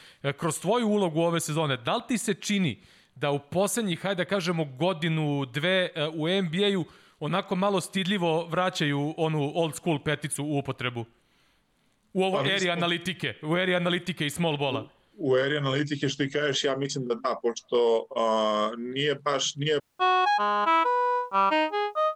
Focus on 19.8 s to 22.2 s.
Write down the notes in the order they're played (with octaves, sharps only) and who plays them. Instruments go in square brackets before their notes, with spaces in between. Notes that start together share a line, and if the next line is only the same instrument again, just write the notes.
[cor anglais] F#4
G#5
G#3
E4
B4
G3
D#4
G#4
D#5